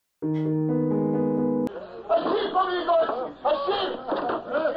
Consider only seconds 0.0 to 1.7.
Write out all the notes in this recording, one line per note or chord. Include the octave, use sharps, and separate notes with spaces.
D#3
D#3
B3
G#3
B3
B3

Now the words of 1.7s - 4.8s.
A ship, amigos! A ship!